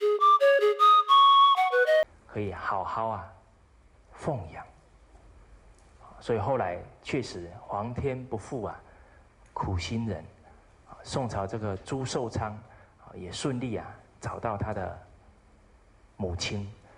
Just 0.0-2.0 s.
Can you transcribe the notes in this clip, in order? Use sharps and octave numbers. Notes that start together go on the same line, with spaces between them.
G#4
D6
C#5
G#4
D#6
C#6
F#5
B4
D#5